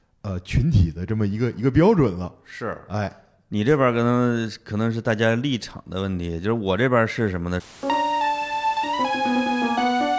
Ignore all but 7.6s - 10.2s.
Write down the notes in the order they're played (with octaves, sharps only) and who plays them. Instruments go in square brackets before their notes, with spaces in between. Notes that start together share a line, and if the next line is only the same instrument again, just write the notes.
[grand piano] C#4
[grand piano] D4 [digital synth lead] A#5
[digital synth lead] A5
A5
[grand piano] D4 [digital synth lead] A#5
[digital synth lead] B5
[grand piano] C4
[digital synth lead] G#5
[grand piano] C4
B3
C4
B3
A#3
[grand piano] B3 [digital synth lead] F#5
[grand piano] D4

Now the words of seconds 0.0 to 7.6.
呃群体的这么一个一个标准了。是哎，你这边可能可能是大家立场的问题，就是我这边是什么呢？